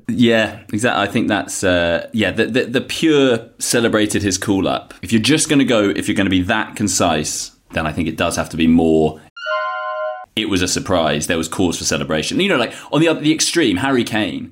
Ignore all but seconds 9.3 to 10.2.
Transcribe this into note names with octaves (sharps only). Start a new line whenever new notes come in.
D#5 F#5 C6 F6 F#6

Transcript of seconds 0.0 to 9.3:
Yeah, exactly. I think that's uh, yeah. The, the the pure celebrated his call up. If you're just going to go, if you're going to be that concise, then I think it does have to be more.